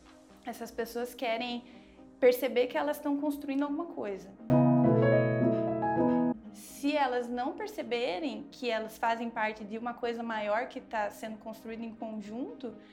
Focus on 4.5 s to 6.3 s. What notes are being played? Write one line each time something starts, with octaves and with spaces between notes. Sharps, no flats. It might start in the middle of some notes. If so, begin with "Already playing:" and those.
Already playing: C#3 E3 B3 D#4 D#5
B2 A3 E4 B4
A4
C#5
D#5
F#3 A3 E4
E5
G#5
E3 B3 D#4 G#5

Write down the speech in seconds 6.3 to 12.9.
se elas não perceberem que elas fazem parte de uma coisa maior que está sendo construída em conjunto,